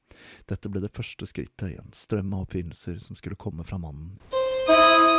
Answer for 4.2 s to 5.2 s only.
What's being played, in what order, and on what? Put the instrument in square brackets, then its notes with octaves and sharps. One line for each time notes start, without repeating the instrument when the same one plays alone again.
[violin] C5
[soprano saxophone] E4 [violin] D#6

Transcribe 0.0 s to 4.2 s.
Dette ble det første skrittet i en strøm av oppfinnelser som skulle komme fra mannen